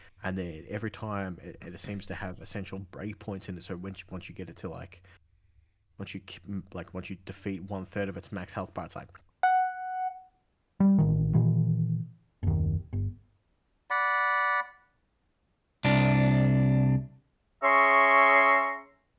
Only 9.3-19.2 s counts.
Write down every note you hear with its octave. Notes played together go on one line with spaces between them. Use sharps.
F#5
G3
A1 D#3
A#2 D#3 E3
F#1 D#2
G1
D5 F#5 B5
C2 D4
C#4 G#4 E5 A#5 C6 C#6